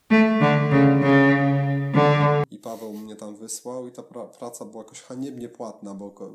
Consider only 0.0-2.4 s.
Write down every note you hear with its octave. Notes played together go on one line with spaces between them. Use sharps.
A3
D3
C#3
C#3
D3